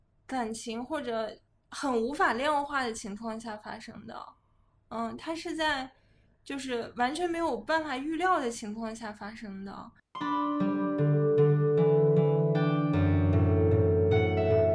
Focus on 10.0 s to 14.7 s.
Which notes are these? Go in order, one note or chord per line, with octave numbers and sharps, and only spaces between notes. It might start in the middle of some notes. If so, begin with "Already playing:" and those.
C6
D4 B5
G3
D3
D3
E3
E3
D4 G5
F#2
A2
A2
A2 F#5
E5
A2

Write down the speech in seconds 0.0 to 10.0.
感情或者很无法量化的情况下发生的。嗯，它是在就是完全没有办法预料的情况下发生的。